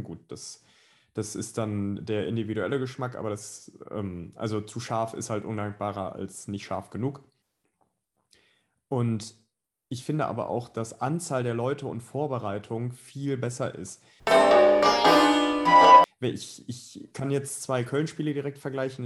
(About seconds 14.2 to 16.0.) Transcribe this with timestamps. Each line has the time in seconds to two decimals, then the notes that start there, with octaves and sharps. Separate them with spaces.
14.27 G2 A3 C4 A4
14.51 G#3 F#4 C#5
14.82 A#3 G#4 D5
15.04 B3 D4 D#4 F4 G#4
15.65 F2 B5
15.81 F3 B4 C#5